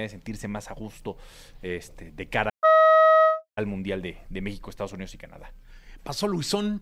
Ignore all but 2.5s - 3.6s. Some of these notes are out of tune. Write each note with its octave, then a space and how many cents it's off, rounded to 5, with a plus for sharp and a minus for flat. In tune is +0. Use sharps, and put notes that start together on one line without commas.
D#5 +40